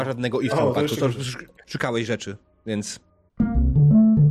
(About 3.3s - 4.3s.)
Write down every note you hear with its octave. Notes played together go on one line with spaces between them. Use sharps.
A#3
C2
D3
A3
D3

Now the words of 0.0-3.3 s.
ma żadnego i w tym wypadku, jeszcze to sz- szukałeś rzeczy, więc.